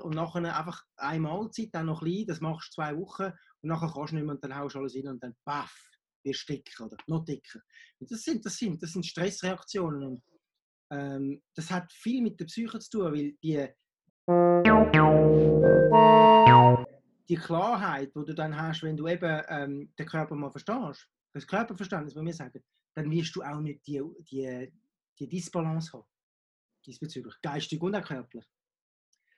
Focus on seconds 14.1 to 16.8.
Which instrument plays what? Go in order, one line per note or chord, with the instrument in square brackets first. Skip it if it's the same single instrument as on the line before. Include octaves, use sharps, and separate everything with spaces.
[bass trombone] F3
[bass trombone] D#2 [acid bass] A3
[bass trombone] D2 [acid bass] D#3
[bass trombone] F#1 [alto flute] C5
[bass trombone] A3 [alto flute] A#5
[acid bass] B2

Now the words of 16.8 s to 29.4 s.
die Klarheit, die du dann hast, wenn du eben ähm, den Körper mal verstehst, das Körperverständnis, was wir sagen, dann wirst du auch nicht die, die, die Disbalance haben diesbezüglich, geistig und auch körperlich.